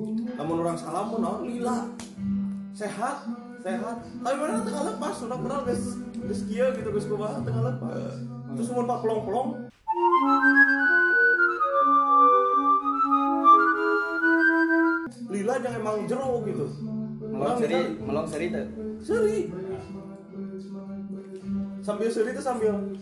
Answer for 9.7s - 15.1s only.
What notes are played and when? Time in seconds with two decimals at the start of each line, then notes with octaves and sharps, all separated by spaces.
9.87 A5
9.93 F4 A#5
10.10 C6
10.18 C#4
10.25 E6
10.41 C#4 G6
10.53 G#6
10.65 C#4 G6
10.76 F#6
10.88 F4
11.12 A#4
11.36 F4 F6
11.48 E6
11.60 C#5 D#6
11.71 D6
11.83 C#4
12.08 B4
12.31 G4
12.54 C#4
12.79 C#4 D#6
12.93 E6
13.02 C#4
13.10 D#6
13.26 E4
13.42 D6
13.50 G#4
13.58 F6
13.66 F#6
13.73 E4 F6
13.96 E4
14.20 E4 F#6
14.37 G6
14.44 E4
14.52 G6
14.67 E4 G6
14.84 F6